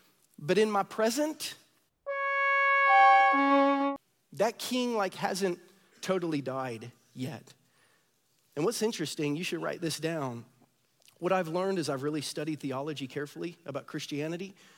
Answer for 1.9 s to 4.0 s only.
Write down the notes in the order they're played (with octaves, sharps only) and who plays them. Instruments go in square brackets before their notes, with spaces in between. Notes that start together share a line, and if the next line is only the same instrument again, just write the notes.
[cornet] C#5
[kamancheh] G5
C#4